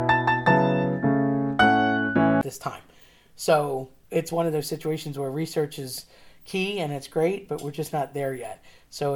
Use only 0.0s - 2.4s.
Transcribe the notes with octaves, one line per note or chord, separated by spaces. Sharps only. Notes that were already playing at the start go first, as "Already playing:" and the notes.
Already playing: B2 B3 E4
A5 A6
A5 A6
C#3 F#3 B3 E4 A5 A6
C#3 A3 C#4
A2 A3 C#4 F#5 F#6
A2 E3 C#4 E4